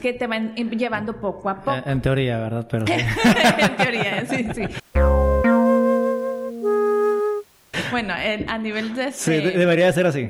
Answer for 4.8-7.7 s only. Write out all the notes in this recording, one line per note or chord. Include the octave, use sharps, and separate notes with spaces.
C#2 C5
A#3
G#4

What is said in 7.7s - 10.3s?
Bueno, a nivel de... sí, este debería ser así.